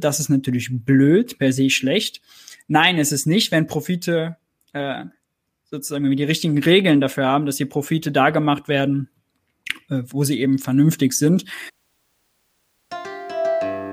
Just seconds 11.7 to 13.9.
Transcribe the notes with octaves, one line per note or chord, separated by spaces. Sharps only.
F4
G4
E4
G4
G2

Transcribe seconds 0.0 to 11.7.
Das ist natürlich blöd, per se schlecht. Nein, es ist nicht, wenn Profite äh, sozusagen, wenn wir die richtigen Regeln dafür haben, dass die Profite da gemacht werden, wo sie eben vernünftig sind.